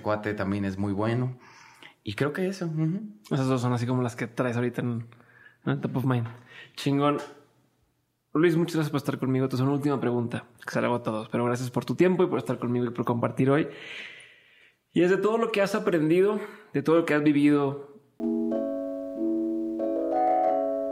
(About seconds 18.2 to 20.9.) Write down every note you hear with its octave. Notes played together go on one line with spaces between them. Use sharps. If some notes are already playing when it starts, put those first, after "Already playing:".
Already playing: A#3 E4 G#4 E5
C#4 F#4 C#5 E5
A#3 E4 G#4
C#4 E4 G#4 C#5 E5
B4 D#5
D#5 F#5
C#5 E5
C#4 G#4 C#5 E5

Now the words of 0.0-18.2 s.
cuate también es muy bueno. Y creo que eso. Esas dos son así como las que traes ahorita en, en top of mind. Chingón. Luis, muchas gracias por estar conmigo. Te es una última pregunta que se la hago a todos, pero gracias por tu tiempo y por estar conmigo y por compartir hoy. Y es de todo lo que has aprendido, de todo lo que has vivido